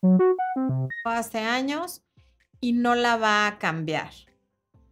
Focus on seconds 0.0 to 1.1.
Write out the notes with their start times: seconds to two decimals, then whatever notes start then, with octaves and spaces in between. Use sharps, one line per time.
0.03 F#3
0.19 F#4
0.39 F#5
0.56 C4
0.69 C3
0.90 A#6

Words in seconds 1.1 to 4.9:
hace años y no la va a cambiar.